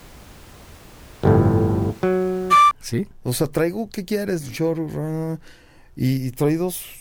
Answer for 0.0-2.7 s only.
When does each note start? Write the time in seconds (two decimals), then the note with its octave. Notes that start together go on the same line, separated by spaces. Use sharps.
1.23 G1 F2 A2
2.03 F#3
2.51 D6